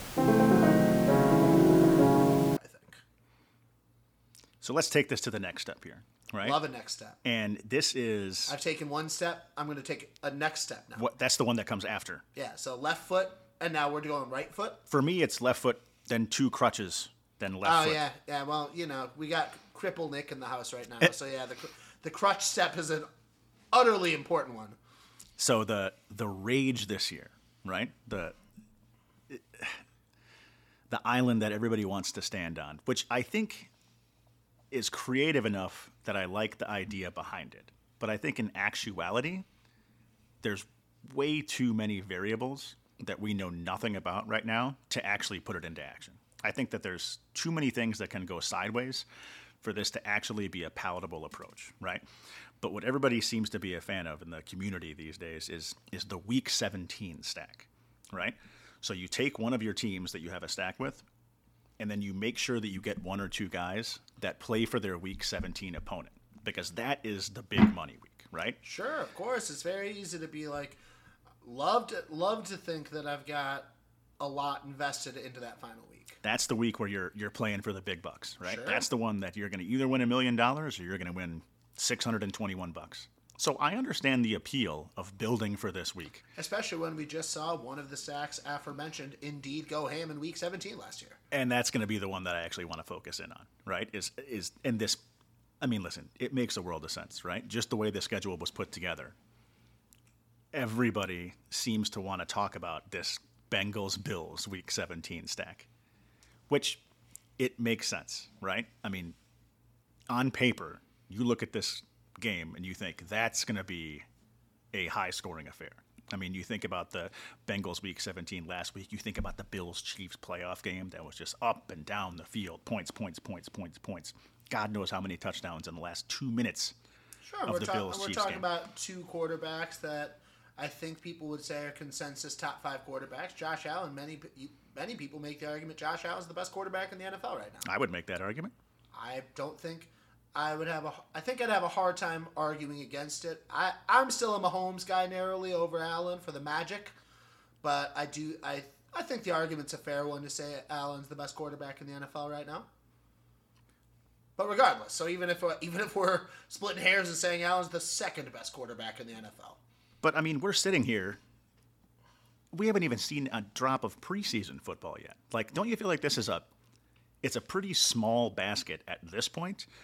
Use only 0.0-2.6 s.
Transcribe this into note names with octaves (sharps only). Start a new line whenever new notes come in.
C3 E3 C4
A3
C4
F#3 F#4
D#3 D#4
C#3 C#4
E3 E4
E3 E4
F#3 F#4
E3 E4
D#3 D#4
A2 C#3 F#3 C#4
D#3 D#4
E3 E4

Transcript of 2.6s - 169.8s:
I think. So let's take this to the next step here, right? Love a next step. And this is I've taken one step. I'm going to take a next step now. what that's the one that comes after. Yeah. So left foot, and now we're going right foot. For me, it's left foot, then two crutches, then left Oh foot. yeah, yeah. Well, you know, we got cripple Nick in the house right Eh. now, so yeah, the cr- the crutch step is an utterly important one. So the the rage this year, right? The the island that everybody wants to stand on, which I think is creative enough that I like the idea behind it. But I think in actuality, there's way too many variables that we know nothing about right now to actually put it into action. I think that there's too many things that can go sideways for this to actually be a palatable approach, right? But what everybody seems to be a fan of in the community these days is is the week 17 stack, right? So you take one of your teams that you have a stack with and then you make sure that you get one or two guys that play for their week 17 opponent because that is the big money week, right? Sure, of course. It's very easy to be like, love to love to think that I've got a lot invested into that final week. That's the week where you're you're playing for the big bucks, right? Sure. That's the one that you're going to either win a million dollars or you're going to win 621 bucks. So I understand the appeal of building for this week. Especially when we just saw one of the stacks aforementioned indeed go ham in week 17 last year. and that's going to be the one that I actually want to focus in on, right? Is is and this, I mean, listen, it makes a world of sense, right? Just the way the schedule was put together. Everybody seems to want to talk about this Bengals Bills Week 17 stack, which it makes sense, right? I mean, on paper, you look at this game and you think that's going to be a high scoring affair. I mean, you think about the Bengals week 17 last week, you think about the Bills Chiefs playoff game that was just up and down the field points, points, points, points, points. God knows how many touchdowns in the last two minutes Sure, of we're, the talk- Bills we're Chiefs talking game. about two quarterbacks that I think people would say are consensus top five quarterbacks. Josh Allen, many many people make the argument Josh Allen's the best quarterback in the NFL right now. I would make that argument. I don't think I would have a. I think I'd have a hard time arguing against it. I I'm still a Mahomes guy narrowly over Allen for the magic, but I do I I think the argument's a fair one to say Allen's the best quarterback in the NFL right now. But regardless, so even if even if we're splitting hairs and saying Allen's the second best quarterback in the NFL, But I mean, we're sitting here. We haven't even seen a drop of preseason football yet. Like, don't you feel like this is a it's a pretty small basket at this point